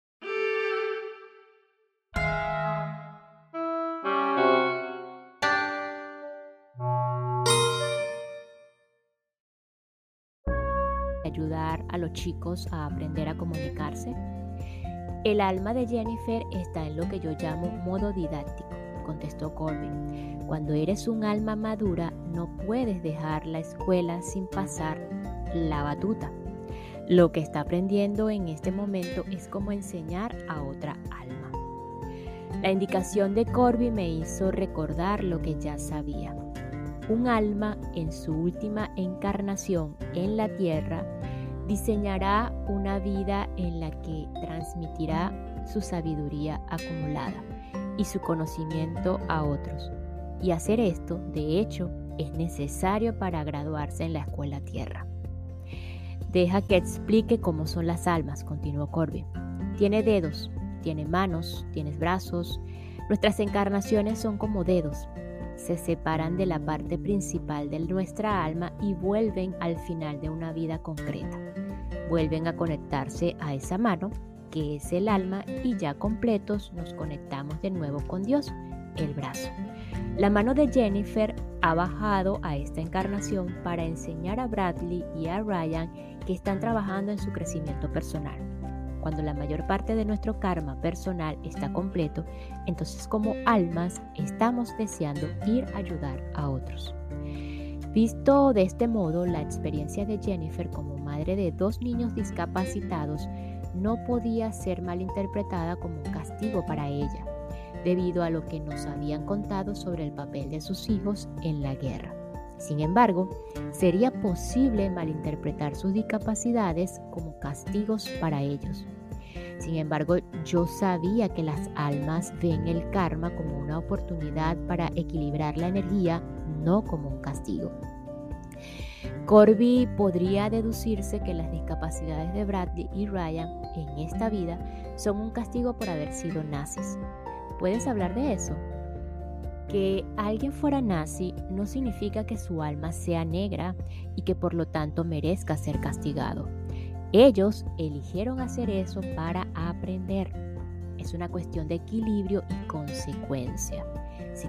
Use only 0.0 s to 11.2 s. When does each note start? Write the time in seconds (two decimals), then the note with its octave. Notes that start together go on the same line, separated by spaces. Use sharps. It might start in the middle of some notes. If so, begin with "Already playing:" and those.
0.23 G4 A4
2.16 D#3 G#3 E5 F5
3.54 E4
4.04 G3 C#4
4.37 C3 F#4
5.42 D4 G4 D5 A5
6.77 B2
7.46 A#4 C6 D#6
7.80 D5
10.47 B1 C#5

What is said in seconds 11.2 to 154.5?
ayudar a los chicos a aprender a comunicarse? El alma de Jennifer está en lo que yo llamo modo didáctico, contestó Corby. Cuando eres un alma madura, no puedes dejar la escuela sin pasar la batuta. Lo que está aprendiendo en este momento es cómo enseñar a otra alma. La indicación de Corby me hizo recordar lo que ya sabía. Un alma en su última encarnación en la tierra diseñará una vida en la que transmitirá su sabiduría acumulada y su conocimiento a otros. Y hacer esto, de hecho, es necesario para graduarse en la escuela tierra. Deja que explique cómo son las almas, continuó Corby. Tiene dedos, tiene manos, tiene brazos. Nuestras encarnaciones son como dedos. Se separan de la parte principal de nuestra alma y vuelven al final de una vida concreta. Vuelven a conectarse a esa mano, que es el alma, y ya completos nos conectamos de nuevo con Dios, el brazo. La mano de Jennifer ha bajado a esta encarnación para enseñar a Bradley y a Ryan que están trabajando en su crecimiento personal. Cuando la mayor parte de nuestro karma personal está completo, entonces como almas estamos deseando ir a ayudar a otros. Visto de este modo, la experiencia de Jennifer como madre de dos niños discapacitados no podía ser malinterpretada como un castigo para ella, debido a lo que nos habían contado sobre el papel de sus hijos en la guerra. Sin embargo, sería posible malinterpretar sus discapacidades como castigos para ellos. Sin embargo, yo sabía que las almas ven el karma como una oportunidad para equilibrar la energía, no como un castigo. Corby podría deducirse que las discapacidades de Bradley y Ryan en esta vida son un castigo por haber sido nazis. ¿Puedes hablar de eso? Que alguien fuera nazi no significa que su alma sea negra y que por lo tanto merezca ser castigado. Ellos eligieron hacer eso para aprender. Es una cuestión de equilibrio y consecuencia. Si